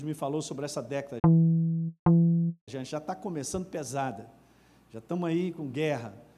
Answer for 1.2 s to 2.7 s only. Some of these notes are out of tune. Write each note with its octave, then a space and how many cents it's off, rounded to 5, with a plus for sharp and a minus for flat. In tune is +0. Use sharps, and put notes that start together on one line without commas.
E3 -5
E3 +35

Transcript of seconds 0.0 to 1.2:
me falou sobre essa década.